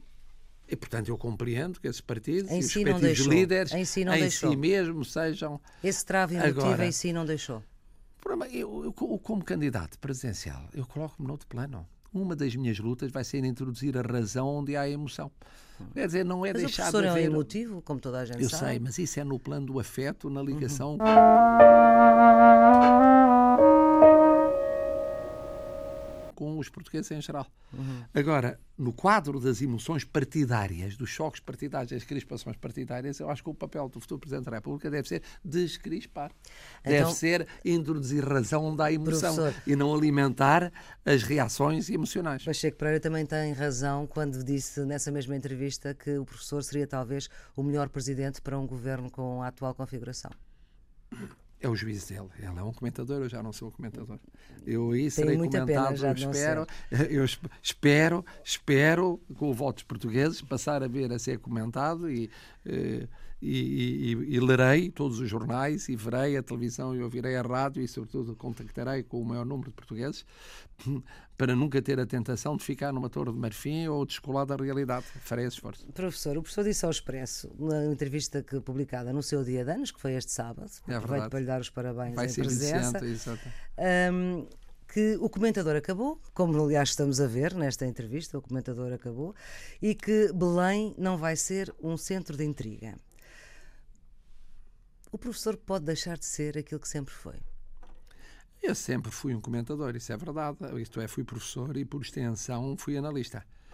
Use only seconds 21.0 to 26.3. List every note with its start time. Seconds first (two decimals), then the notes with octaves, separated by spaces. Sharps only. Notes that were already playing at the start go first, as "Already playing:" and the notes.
Already playing: A3
21.16 F5
21.38 A#3
21.60 D5
22.70 B3
22.99 C4
23.28 B3
23.57 D#4 C#5
24.02 D#5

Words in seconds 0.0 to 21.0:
E, portanto, eu compreendo que esses partidos em e os si respectivos líderes em, si, em si, mesmo sejam. Esse travo emotivo Agora, em si não deixou. Eu, eu, como candidato presidencial, eu coloco-me noutro plano uma das minhas lutas vai ser introduzir a razão onde há emoção. Quer dizer, não é mas deixar o de haver... é emotivo, como toda a gente Eu sabe. sei, mas isso é no plano do afeto, na ligação uhum.